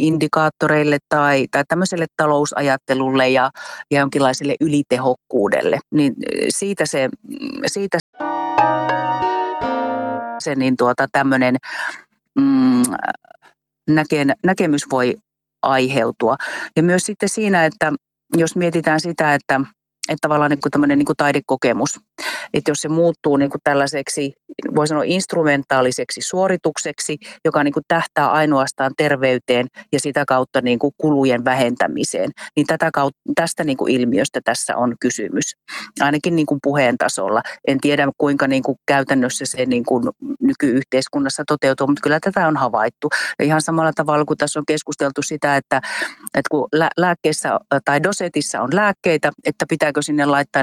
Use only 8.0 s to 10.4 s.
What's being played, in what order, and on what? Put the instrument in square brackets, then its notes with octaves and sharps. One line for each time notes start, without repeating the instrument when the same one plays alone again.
[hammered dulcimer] E3 D4 [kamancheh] F#5 A#5
[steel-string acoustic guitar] C3 [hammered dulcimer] D#4 D5 [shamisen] G#5 A5
[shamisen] C#5
[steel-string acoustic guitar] F#4 A#4
[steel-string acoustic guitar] A2 C4 A4 [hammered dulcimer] A#3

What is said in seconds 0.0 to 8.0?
indikaattoreille tai, tai tämmöiselle talousajattelulle ja, ja jonkinlaiselle ylitehokkuudelle. Niin siitä se, siitä